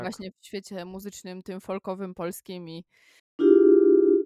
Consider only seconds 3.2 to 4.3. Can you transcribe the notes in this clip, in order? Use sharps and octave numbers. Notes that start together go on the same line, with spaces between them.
D4 E4 F4 G4 G#4